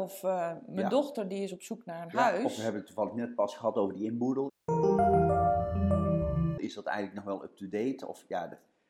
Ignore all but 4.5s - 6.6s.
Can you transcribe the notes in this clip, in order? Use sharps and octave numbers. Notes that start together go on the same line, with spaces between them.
E3 A#4
G3 G4
F2 F5
E3 F5
F2 D5
F2
F2
G3
E3 D5
E3
C#2
E3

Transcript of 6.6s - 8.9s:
Is dat eigenlijk nog wel up-to-date? Of ja, dat-